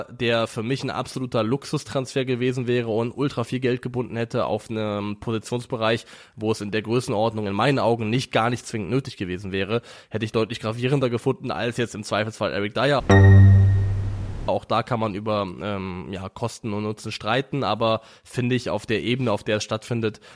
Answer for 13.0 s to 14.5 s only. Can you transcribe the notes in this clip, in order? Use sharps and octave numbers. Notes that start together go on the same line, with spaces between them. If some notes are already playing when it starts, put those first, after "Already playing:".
G2 A#6